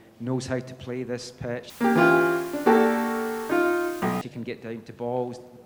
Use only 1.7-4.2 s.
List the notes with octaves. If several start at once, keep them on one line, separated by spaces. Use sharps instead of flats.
A#3 G4
E3 C#4 F4 G4
D4
A#3 D4 F#4 G4 A4
D#4 F4
B1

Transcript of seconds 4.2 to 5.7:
He can get down to balls.